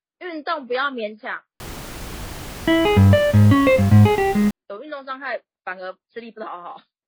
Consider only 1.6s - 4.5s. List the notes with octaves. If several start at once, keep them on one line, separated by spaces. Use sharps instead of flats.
E4
G#4
G2
D5
G#2
C#4
C5
G2
G#2
G#4
G4
G#3